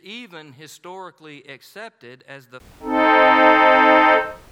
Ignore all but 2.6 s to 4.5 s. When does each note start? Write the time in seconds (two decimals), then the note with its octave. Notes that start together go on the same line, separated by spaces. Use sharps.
2.82 C4 D#4 A4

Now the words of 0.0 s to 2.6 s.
even historically accepted as the